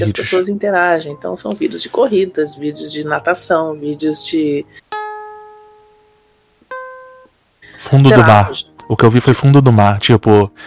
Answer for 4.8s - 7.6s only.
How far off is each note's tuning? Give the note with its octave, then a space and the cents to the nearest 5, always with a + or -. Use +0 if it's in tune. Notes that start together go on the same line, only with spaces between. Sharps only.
G#4 +35
C5 -25